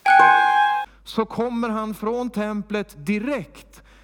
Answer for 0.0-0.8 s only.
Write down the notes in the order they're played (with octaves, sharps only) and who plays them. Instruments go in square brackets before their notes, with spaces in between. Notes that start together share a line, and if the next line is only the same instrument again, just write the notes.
[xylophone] G5 F#6 C#7 [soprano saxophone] G#5
[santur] C5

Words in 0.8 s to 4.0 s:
så kommer han från templet direkt